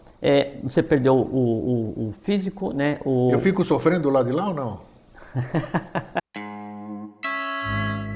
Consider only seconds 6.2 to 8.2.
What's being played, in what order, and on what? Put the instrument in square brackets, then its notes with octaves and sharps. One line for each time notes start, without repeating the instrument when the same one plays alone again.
[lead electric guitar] G#2
[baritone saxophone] C#4 [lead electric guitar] E5
[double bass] G#1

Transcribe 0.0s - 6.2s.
é, você perdeu o, o, o físico, né? O... Eu fico sofrendo do lado de lá ou não?